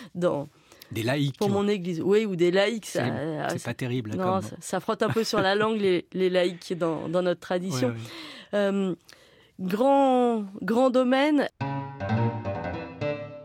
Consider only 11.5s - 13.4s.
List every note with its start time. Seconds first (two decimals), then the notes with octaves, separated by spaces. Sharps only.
11.61 C#3
12.00 G2
12.09 A2
12.17 A#2
12.45 G2
12.55 E2
12.64 F2
12.74 E3
13.01 D3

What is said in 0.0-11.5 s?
dans des laïcs. Pour mon église, oui, ou des laïcs. C'est ah, pas terrible. Non, ça, frotte un peu sur la langue les, les laïcs dans, dans notre tradition. Euh, grand, grand domaine.